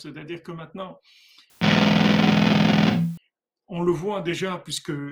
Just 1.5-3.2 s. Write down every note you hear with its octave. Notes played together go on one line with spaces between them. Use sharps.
E2 G#2